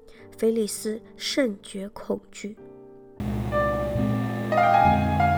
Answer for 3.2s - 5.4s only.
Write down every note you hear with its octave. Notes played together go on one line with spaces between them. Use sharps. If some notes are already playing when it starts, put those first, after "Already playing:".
Already playing: C2 A#2 G#3
D5
A#2 G#3 C4
D#5
F5
G5
G#5
F2 D3 G#3 C4
F5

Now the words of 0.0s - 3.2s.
菲利斯甚觉恐惧。